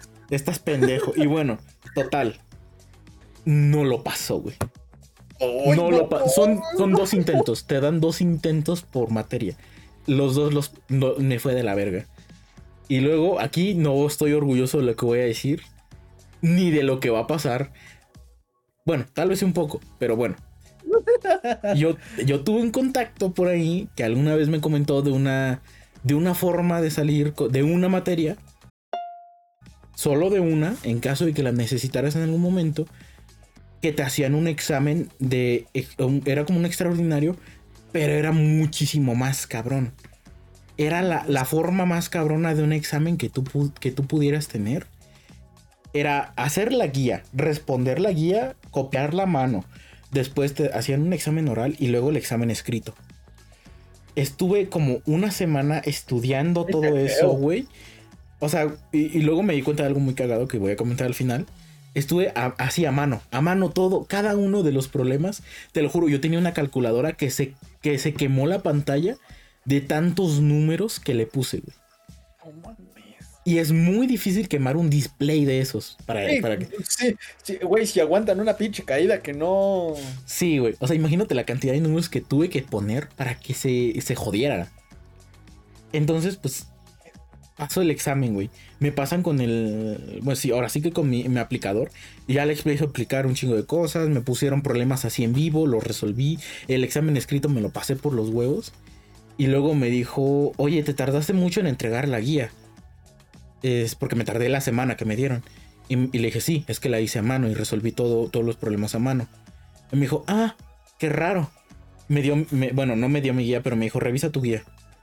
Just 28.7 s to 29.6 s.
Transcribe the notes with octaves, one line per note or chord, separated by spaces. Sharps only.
F5